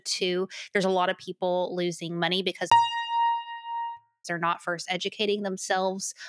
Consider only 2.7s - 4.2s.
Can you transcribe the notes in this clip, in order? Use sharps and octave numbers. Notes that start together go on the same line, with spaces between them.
A#5